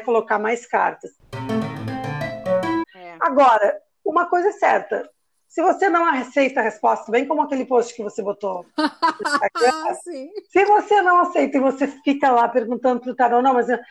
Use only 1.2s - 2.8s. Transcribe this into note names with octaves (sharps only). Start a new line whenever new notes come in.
C3
A3
D#3
A2
C4
D3
E5
F#3
E4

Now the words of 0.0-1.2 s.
Colocar mais cartas.